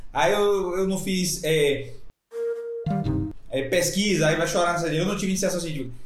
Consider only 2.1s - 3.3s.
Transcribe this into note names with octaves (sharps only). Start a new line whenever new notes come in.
A#4
A#4
D#3 G3 F5
D#1 G2 C3 D#4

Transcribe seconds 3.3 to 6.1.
é, pesquisa, aí vai chorar nessa. Eu não tive iniciação científica.